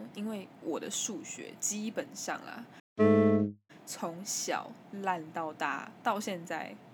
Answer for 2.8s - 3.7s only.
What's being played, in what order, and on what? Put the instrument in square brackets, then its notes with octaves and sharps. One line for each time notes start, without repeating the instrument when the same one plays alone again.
[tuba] G#2 [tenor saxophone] A3